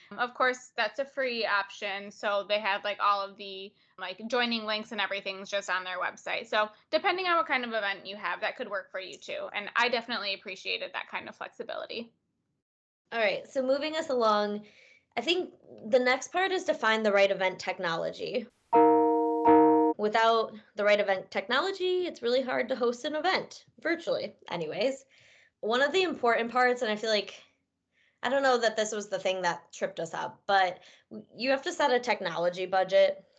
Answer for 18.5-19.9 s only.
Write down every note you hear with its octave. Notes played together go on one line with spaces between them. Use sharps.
D#4 A#4 F5 A#5
D#4 A#4 F5 A#5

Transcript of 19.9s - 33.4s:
Without the right event technology, it's really hard to host an event virtually, anyways. One of the important parts, and I feel like I don't know that this was the thing that tripped us up, but you have to set a technology budget.